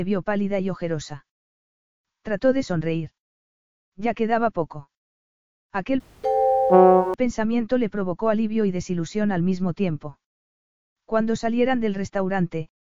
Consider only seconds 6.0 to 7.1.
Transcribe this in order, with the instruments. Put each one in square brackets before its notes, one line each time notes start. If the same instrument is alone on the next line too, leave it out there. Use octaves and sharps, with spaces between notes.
[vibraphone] A4 C5 G5
[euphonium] F#3